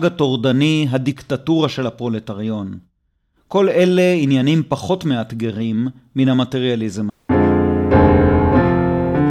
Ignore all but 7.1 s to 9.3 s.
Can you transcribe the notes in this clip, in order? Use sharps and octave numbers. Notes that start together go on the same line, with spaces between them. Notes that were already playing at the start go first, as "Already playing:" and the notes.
F2 D3 F3 G#3
F1 D#2 D3 G#3 C4
C3 F3 C4 F4
D3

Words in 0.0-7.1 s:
הטורדני הדיקטטורה של הפרולטריון. כל אלה עניינים פחות מאתגרים מן המטריאליזם